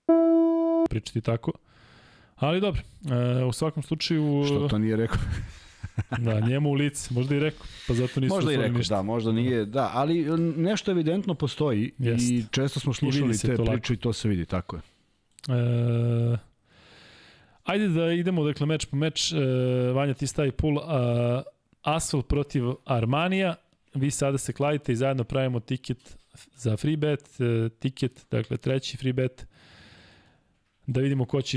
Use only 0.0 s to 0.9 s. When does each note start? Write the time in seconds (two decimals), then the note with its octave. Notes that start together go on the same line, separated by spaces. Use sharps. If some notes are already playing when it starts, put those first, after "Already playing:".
0.09 E4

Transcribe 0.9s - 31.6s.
pričati tako. Ali dobro, e, u svakom slučaju, Što to nije rekao? da, njemu u lice, možda i rekao, pa zato nisu Možda i rekao, ništa. da, možda nije, da, ali nešto evidentno postoji Jest. i često smo slušali te priče i to se vidi, tako je. E, ajde da idemo, dakle, meč po meč. E, Vanja, ti stavi pul a, Asfalt protiv Armanija. Vi sada se kladite i zajedno pravimo tiket za free bet. E, tiket, dakle, treći free bet da vidimo ko će